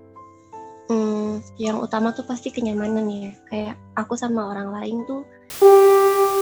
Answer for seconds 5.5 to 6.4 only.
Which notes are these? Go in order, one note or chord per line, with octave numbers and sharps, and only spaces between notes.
G4